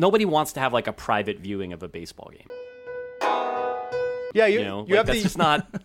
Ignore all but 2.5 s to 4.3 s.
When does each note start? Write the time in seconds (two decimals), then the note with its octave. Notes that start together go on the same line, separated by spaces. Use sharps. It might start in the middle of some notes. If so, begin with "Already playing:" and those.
Already playing: B4
2.87 B4
3.21 C3 D#3 G#3 B3
3.56 B4
3.92 B4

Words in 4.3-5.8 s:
Yeah, you- know, you Like, have that's the- just not